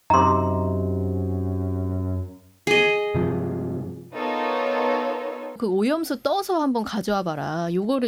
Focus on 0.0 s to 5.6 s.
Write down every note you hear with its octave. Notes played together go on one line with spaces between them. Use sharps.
F#2 C3 D#4 A#5 C6
G#4 D#5
G2 C3 F3
B3 D#4 F4 A4 A#4 C#5